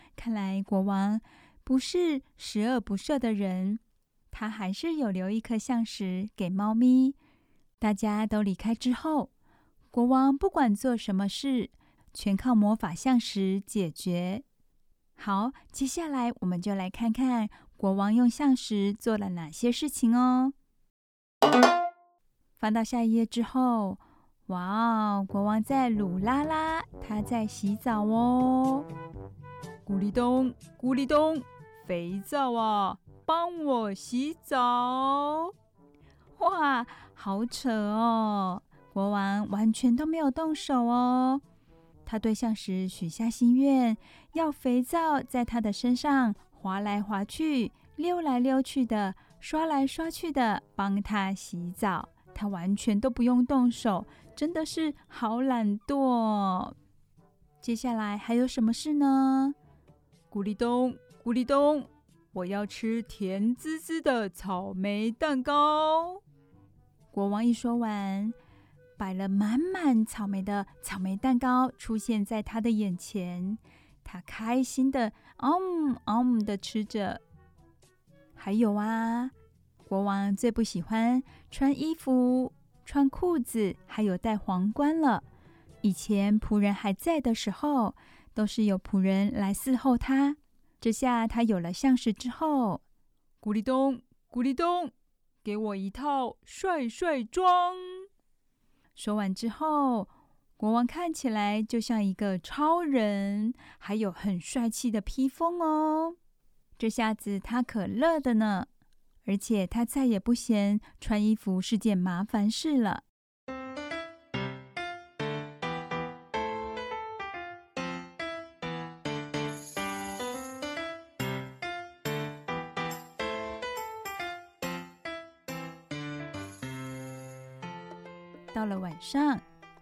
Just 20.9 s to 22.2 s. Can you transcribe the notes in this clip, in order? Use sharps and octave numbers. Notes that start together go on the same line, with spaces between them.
D3
B3
F4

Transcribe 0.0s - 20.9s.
看来国王不是十恶不赦的人，他还是有留一颗象石给猫咪。大家都离开之后，国王不管做什么事，全靠魔法象石解决。好，接下来我们就来看看国王用象石做了哪些事情哦。